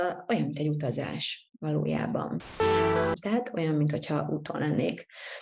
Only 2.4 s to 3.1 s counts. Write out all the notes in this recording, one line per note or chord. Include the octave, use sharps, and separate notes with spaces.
F#2 E3 A3 E4 G4 A4
B4